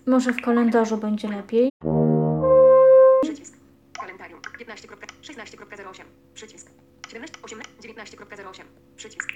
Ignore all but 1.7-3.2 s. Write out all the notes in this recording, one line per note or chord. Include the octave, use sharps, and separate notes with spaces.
D#2
C5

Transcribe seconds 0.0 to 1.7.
Może w kalendarzu będzie lepiej.